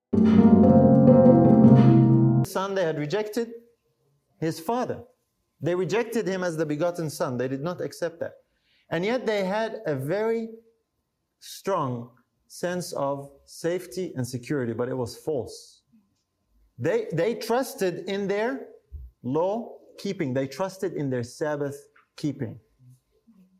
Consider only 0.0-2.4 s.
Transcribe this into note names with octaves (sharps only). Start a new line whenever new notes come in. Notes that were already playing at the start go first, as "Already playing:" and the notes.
F#2 G3 A3
F#2
G#3 A#3
F#2
A#3 C4
C#3
F#2
C#3 A#3 C4
E3 A#3 C4
C#3 G3 A3
C3 G#3 A#3
E3
E3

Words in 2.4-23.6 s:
Son, they had rejected his Father. They rejected him as the begotten Son. They did not accept that. And yet they had a very strong sense of safety and security, but it was false. They, they trusted in their law keeping. They trusted in their Sabbath keeping.